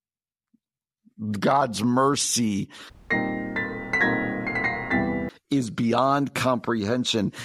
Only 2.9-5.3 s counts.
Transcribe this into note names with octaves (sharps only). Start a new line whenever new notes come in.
A#2 G3 C4 D#4 A#6 C7
A6 B6
B6
A#2 G3 C4 D#4 G#6 A#6
C7
B6
A#6 C7
E2 C3 E3 G3 A6 B6